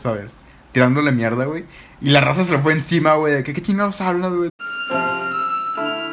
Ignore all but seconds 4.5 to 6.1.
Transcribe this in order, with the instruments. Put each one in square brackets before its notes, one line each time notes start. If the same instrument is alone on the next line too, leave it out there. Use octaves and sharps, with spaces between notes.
[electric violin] F6
[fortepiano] C3 F3 C4 [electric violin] F6
[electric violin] E6
[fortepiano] D3 A3 E4 [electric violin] F6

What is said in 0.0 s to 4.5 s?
¿sabes? Tirándole mierda, güey. Y la raza se le fue encima, güey. De que qué chingados hablas, güey.